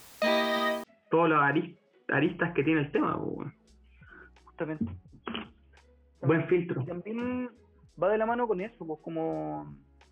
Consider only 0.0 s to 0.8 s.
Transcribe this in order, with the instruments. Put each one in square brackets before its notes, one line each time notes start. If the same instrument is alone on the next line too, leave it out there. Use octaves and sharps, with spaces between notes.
[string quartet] A#3 E4 G4 [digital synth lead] D#5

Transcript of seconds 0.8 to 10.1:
todas las aristas que tiene el tema. Pues, Justamente. Buen filtro. Y también va de la mano con eso, pues como